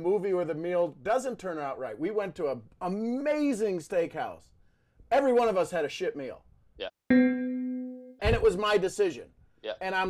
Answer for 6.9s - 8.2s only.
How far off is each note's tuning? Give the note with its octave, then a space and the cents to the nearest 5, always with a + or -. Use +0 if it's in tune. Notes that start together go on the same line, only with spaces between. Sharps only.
B3 +40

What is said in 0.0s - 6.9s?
movie or the meal doesn't turn out right. We went to a amazing steakhouse. Every one of us had a shit meal. Yeah.